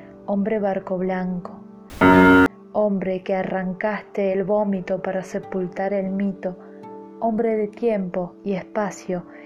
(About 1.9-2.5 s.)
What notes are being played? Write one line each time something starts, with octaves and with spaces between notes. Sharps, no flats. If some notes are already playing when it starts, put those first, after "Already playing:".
F#2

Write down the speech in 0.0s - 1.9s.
hombre barco blanco,